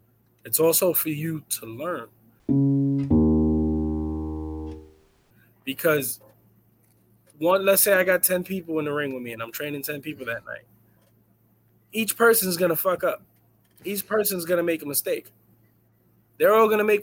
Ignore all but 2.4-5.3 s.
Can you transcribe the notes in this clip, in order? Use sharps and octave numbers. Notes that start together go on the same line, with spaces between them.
C#3
D#2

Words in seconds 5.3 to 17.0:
because one, let's say I got 10 people in the ring with me and I'm training 10 people that night. Each person's going to fuck up. Each person's going to make a mistake. They're all going to make